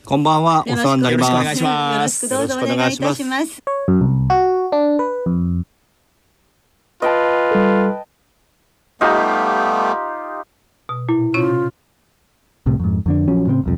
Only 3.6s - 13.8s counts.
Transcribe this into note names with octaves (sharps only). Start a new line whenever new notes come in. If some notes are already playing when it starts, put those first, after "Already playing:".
C#5
F#2
C2
F#4
D4
B4
F2
F4 B4 D#5 G5 A5
G3 A4
G3 A3 B3 D#4 F4 G4
B2
A#2 E4
C3 C#4 F4 C#5
C2 A2 C3
F2 G#2
F2 D3 D4
A#1 F3 F#3 C#4
A2 C#3 B3 C4
E1 C2 F2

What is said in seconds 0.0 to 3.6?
こんばんは。お世話になります。よろしくどうぞお願いいたします。